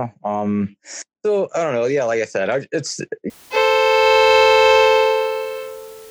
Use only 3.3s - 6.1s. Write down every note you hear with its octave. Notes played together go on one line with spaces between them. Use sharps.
A4 C5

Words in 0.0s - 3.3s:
Um, so I don't know. Yeah, like I said, I, it's